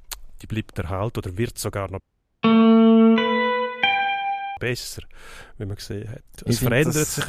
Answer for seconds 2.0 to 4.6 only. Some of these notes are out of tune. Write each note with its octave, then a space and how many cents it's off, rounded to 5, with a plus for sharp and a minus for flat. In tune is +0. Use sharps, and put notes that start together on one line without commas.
A3 +40
B4 +5
G5 +20